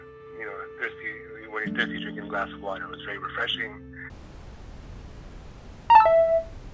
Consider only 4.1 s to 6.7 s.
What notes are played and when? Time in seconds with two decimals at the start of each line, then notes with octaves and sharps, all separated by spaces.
5.90 A#5
5.95 A5
6.00 E6
6.05 E5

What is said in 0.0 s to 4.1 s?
you know, thirsty, when you're thirsty, drinking a glass of water. It was very refreshing,